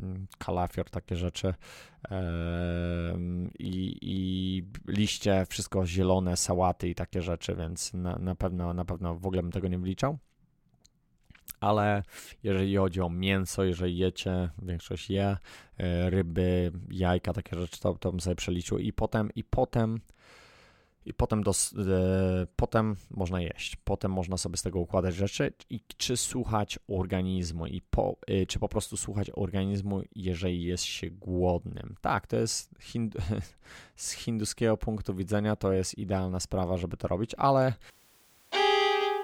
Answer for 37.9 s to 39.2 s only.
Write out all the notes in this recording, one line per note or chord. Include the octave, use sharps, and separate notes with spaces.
G4 G#4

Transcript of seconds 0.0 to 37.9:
kalafior, takie rzeczy i, i liście, wszystko zielone, sałaty i takie rzeczy, więc na, na pewno na pewno w ogóle bym tego nie wliczał ale jeżeli chodzi o mięso, jeżeli jecie, większość je, e, ryby, jajka, takie rzeczy, to, to bym sobie przeliczył i potem, i potem i potem, dos, e, potem można jeść, potem można sobie z tego układać rzeczy. I czy słuchać organizmu? I po, e, czy po prostu słuchać organizmu, jeżeli jest się głodnym. Tak, to jest hindu, z hinduskiego punktu widzenia to jest idealna sprawa, żeby to robić, ale